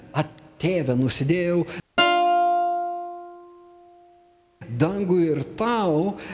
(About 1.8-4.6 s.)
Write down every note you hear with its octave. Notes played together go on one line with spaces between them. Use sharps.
F4 F5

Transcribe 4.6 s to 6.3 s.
dangų ir tau,